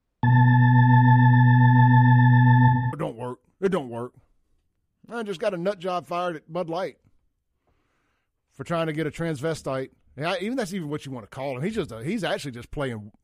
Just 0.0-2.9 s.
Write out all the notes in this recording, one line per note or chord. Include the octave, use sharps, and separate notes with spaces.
B2 A5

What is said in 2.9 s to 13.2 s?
it don't work. It don't work. I just got a nut job fired at Bud Light for trying to get a transvestite. Even that's even what you want to call him. He's just a, he's actually just playing